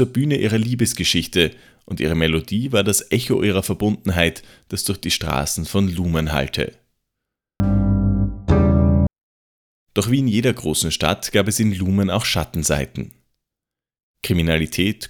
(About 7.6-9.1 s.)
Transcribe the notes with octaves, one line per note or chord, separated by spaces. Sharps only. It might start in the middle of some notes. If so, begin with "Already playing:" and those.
Already playing: G#1 G2 G3
E1 E2 C#3 G3